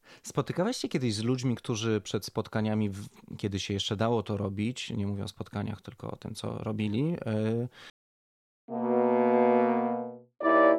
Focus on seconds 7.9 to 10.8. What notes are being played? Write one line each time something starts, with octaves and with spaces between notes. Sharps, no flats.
B2 A#3
D#2 E4 D5